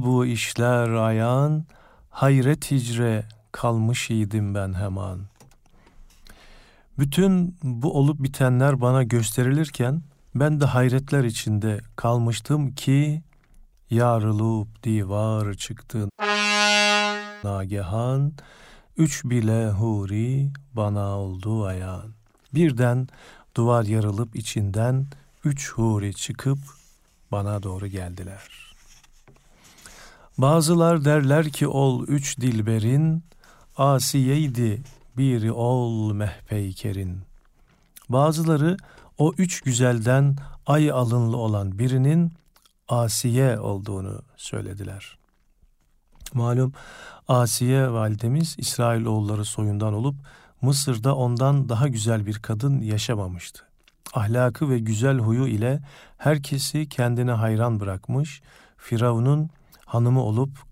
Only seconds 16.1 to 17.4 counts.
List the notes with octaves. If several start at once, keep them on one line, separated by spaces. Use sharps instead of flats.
G#3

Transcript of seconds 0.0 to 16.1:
bu işler ayağın, hayret hicre kalmış idim ben hemen. Bütün bu olup bitenler bana gösterilirken ben de hayretler içinde kalmıştım ki yarılıp divar çıktı